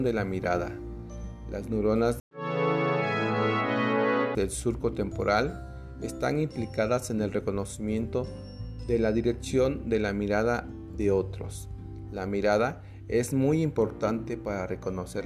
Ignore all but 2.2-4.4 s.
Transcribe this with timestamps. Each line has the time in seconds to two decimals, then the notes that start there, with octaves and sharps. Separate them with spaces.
2.33 C#3 E3 B3 A4 C#5
2.96 A2 G#3 B3 E5 G#5
3.27 C#5 E5
3.59 B2 A3 C#4 B4 D#5
3.90 G#4 B4